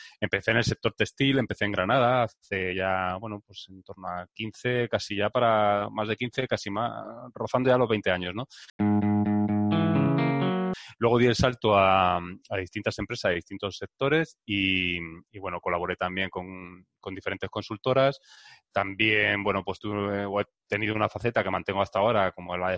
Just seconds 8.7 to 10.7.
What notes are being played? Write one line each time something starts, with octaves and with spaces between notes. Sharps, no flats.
G#2
G#2
G#2
G#2
E3
C#3
A#3
F#3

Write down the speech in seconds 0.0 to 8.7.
Empecé en el sector textil, empecé en Granada hace ya, bueno, pues en torno a 15, casi ya para más de 15, casi más, rozando ya los 20 años, ¿no?